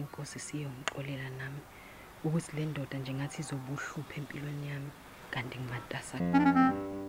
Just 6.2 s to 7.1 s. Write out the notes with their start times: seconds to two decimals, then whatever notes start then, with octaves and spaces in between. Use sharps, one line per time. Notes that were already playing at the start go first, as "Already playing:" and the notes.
Already playing: F2
6.34 C#4
6.39 D4
6.45 C#4
6.55 C4
6.66 G2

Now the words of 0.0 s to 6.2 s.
inkosi siyongixolela nami ukuthi le ndoda nje ngathi izobuhlupha empilweni yami kanti ngimatasa